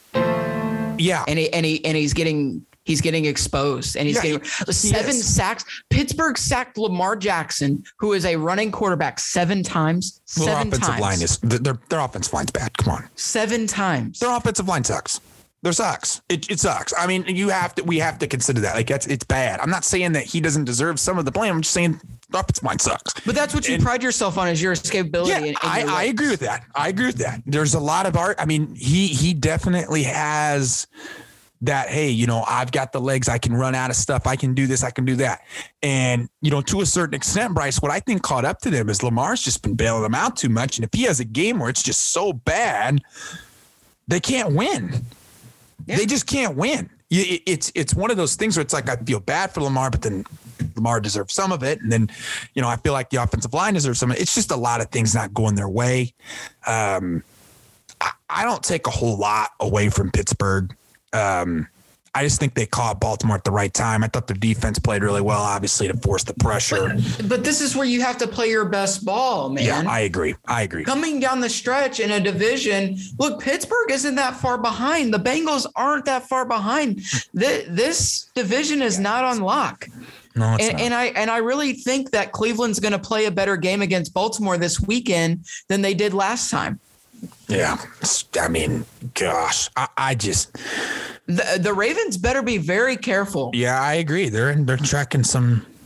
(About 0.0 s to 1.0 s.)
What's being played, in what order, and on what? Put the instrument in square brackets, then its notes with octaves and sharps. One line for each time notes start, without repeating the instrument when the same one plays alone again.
[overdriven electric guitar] D#2 [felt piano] A#2 F3 [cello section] A3 [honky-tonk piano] C5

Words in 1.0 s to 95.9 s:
Yeah. and he, and he and he's getting he's getting exposed, and he's Yeah, getting he seven is. sacks. Pittsburgh sacked Lamar Jackson, who is a running quarterback, seven times. Well, their Seven offensive times. line is their, their offensive line's bad. Come on. seven times. Their offensive line sucks. There sucks. It, it sucks. I mean, you have to. We have to consider that. Like that's it's bad. I'm not saying that he doesn't deserve some of the blame. I'm just saying the offensive line sucks. But that's what you And- pride yourself on is your escapability. Yeah, and- and I, I agree with that. I agree with that. There's a lot of art. I mean, he he definitely has that. Hey, you know, I've got the legs. I can run out of stuff. I can do this. I can do that. And you know, to a certain extent, Bryce, what I think caught up to them is Lamar's just been bailing them out too much. And if he has a game where it's just so bad, they can't win. Yeah. They just can't win. It's it's one of those things where it's like I feel bad for Lamar, but then Lamar deserves some of it, and then you know I feel like the offensive line deserves some. of it. It's just a lot of things not going their way. Um, I, I don't take a whole lot away from Pittsburgh. Um, I just think they caught Baltimore at the right time. I thought their defense played really well, obviously to force the pressure. But this is where you have to play your best ball, man. Yeah, I agree. I agree. Coming down the stretch in a division, look, Pittsburgh isn't that far behind. The Bengals aren't that far behind. Th- This division is not on lock. No, it's And, not. and I and I really think that Cleveland's going to play a better game against Baltimore this weekend than they did last time. Yeah, I mean, gosh, I, I just The, the Ravens better be very careful. Yeah, I agree. They're they're tracking some